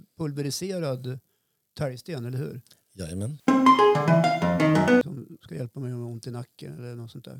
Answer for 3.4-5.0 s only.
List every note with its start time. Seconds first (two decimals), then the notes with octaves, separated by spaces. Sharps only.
3.48 C4
3.66 C6
3.79 G#4
3.95 D3
4.08 E3
4.24 F5
4.42 F2
4.60 D#3
4.75 F#2
4.88 B3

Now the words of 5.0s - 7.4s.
Som ska hjälpa mig om jag har ont i nacken eller något sånt där.